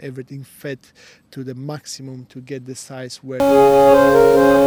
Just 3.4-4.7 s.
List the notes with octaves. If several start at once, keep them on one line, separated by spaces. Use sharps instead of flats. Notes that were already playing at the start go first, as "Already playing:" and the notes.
Already playing: C#4
C#3 G#4
G#4
C#5
C#3 C5
A#4
C#4 C5
G#4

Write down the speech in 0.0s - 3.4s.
everything fed to the maximum to get the size where